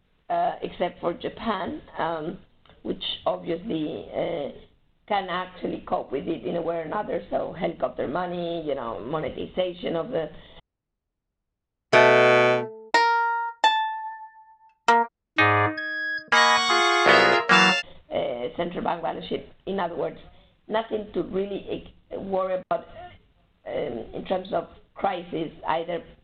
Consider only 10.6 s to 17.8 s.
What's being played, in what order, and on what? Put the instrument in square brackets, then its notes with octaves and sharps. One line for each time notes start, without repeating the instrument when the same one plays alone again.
[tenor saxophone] B2 [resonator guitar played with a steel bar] A3
[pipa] A#4
A5
A#3
[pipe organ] G#2 G#4 D5 [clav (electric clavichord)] D#4
[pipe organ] G#6
[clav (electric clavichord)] A#3 [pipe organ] D#5 G#5 B5 [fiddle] F#5 C#6
[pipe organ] F4 G#4
[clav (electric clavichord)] C2 F#3 B3 [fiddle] A#4 E5
[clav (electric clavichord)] E3 A#3 [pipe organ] F#3 [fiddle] F5 A5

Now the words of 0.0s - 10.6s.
uh, except for Japan, um, which obviously uh, can actually cope with it in a way or another. So helicopter money, you know, monetization of the